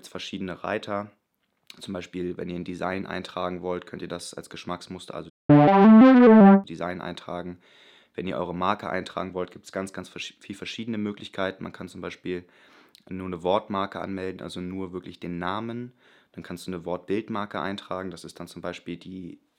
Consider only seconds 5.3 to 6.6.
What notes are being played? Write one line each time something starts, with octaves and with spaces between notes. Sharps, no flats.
D3
G3
A3
C4
B3
A3
G3